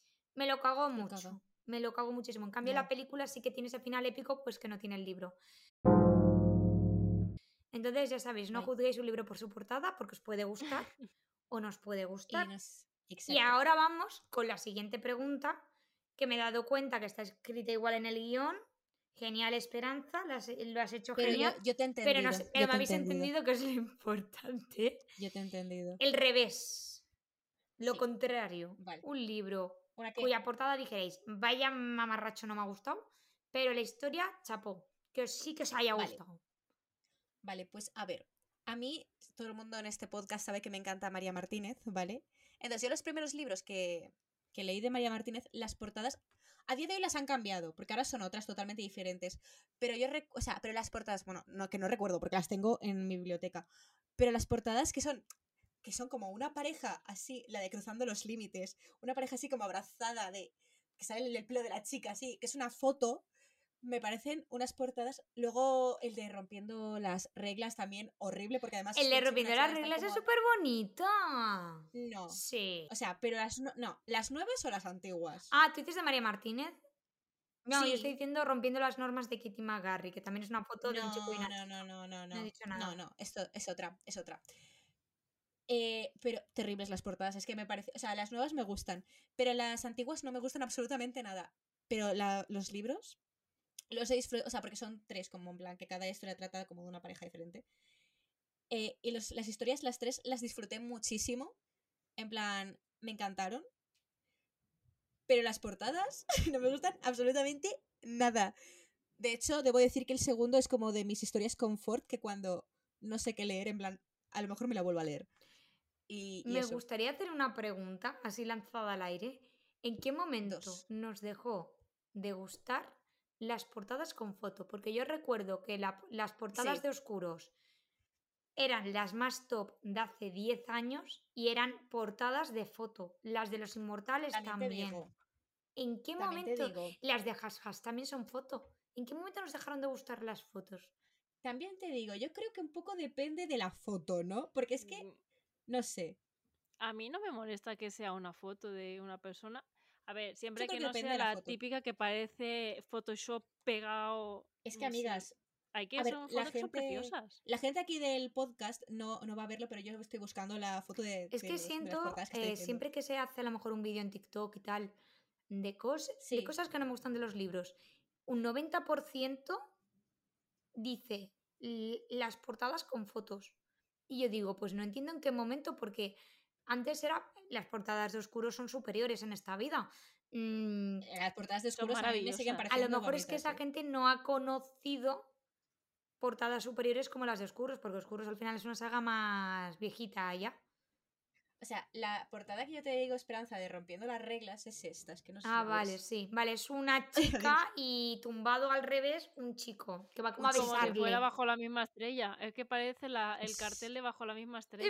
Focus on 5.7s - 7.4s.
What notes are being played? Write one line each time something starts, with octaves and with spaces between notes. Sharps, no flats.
B1 G#2 F3